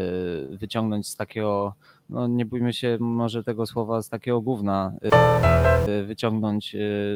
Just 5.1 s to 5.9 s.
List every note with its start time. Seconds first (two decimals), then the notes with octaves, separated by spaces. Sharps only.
5.12 E1 A4 D5
5.43 E2 E5
5.64 C5 E5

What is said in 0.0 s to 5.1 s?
Wyciągnąć z takiego, no nie bójmy się może tego słowa, z takiego gówna,